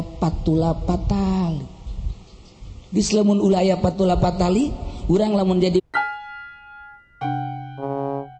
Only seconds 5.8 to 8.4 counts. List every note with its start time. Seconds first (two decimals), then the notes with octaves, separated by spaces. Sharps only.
5.94 G#5 F6 B6
7.21 C3 D4 F#5 G5
7.78 C#3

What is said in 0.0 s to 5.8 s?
patula patali. Dilamun ulah ayah patula patali urang lamun jadi